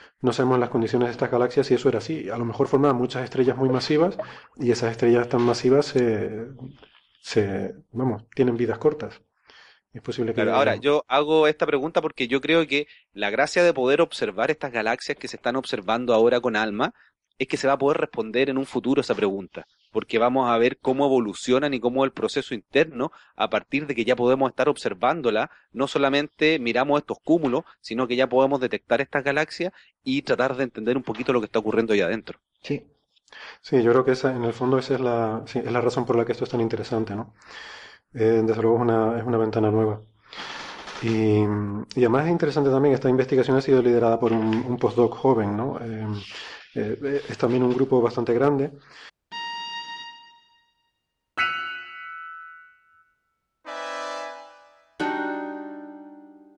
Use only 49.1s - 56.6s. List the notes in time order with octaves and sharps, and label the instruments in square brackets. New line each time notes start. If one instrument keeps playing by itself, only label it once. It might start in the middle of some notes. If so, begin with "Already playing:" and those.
[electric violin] A#5
[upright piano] E6 F#6 B6 C#7 D#7 F7
[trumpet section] C4 D#4 B4 D5 E5 G#5
[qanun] G3 D4 D#4 F#4